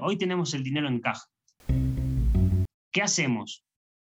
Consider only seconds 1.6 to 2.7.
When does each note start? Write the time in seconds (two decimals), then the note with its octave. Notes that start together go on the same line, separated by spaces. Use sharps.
1.69 C2
1.97 C2
2.17 A1
2.34 F#2
2.52 F#2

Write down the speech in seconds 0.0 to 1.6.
Hoy tenemos el dinero en caja.